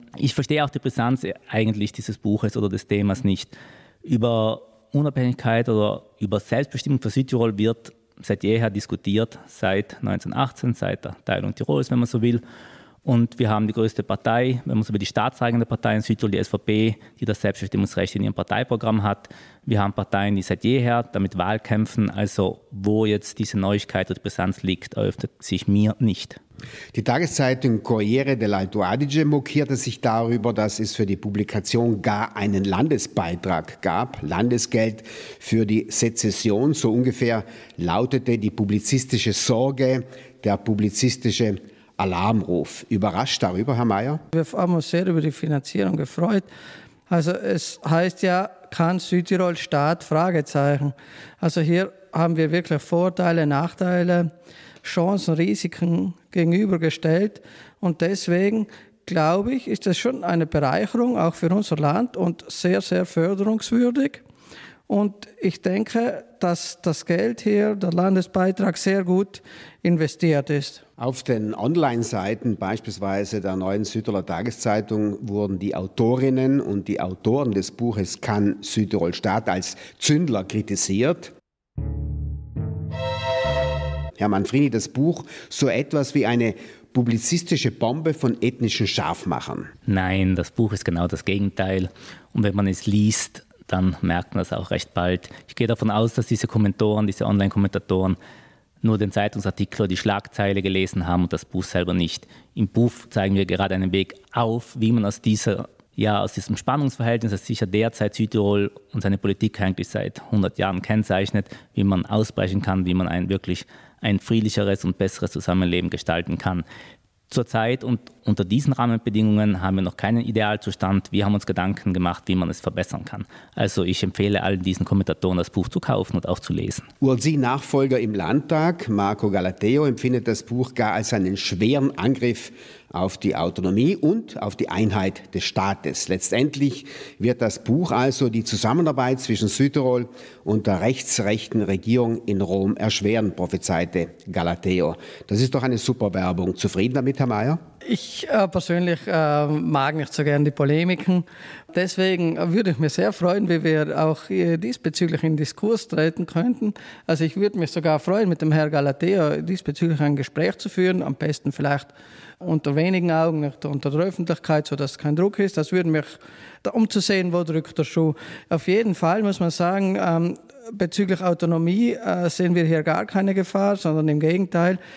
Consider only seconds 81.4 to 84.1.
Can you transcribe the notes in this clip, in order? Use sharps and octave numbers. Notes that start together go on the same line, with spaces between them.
D2 A2 C#3
F#2 A2 D#3
C5 E5 A#5
D2 C#3